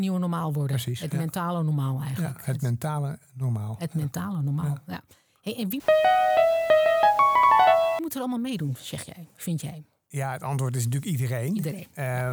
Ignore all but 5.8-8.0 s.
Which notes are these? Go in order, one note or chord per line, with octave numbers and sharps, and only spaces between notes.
D#5
F#5
E5
D#5
E5
G#5
C#6
B5
C#6
A5
F#5
E5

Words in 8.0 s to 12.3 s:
moet er allemaal meedoen, zeg jij, vind jij? Ja, het antwoord is natuurlijk iedereen. Iedereen. Uh,